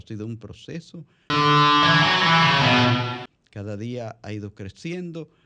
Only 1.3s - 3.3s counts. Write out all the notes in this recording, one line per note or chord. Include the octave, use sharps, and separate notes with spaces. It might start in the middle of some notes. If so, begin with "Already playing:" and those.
Already playing: D3
E3
F#3
E3
C#3
B2